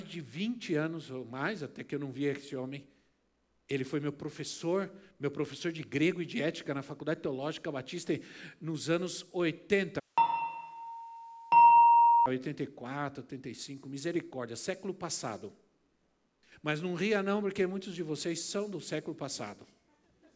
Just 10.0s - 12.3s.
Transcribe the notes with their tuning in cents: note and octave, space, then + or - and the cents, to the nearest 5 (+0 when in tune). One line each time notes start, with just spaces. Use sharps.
A#5 -20
A#5 +10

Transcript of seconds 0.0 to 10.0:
de 20 anos ou mais, até que eu não via esse homem. Ele foi meu professor, meu professor de grego e de ética na Faculdade Teológica Batista nos anos 80,